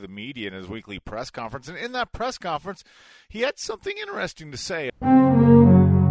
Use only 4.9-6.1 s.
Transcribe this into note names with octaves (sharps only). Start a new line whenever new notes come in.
F#2 C#3 C4
A#3
F#3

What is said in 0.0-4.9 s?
the media in his weekly press conference. And in that press conference, he had something interesting to say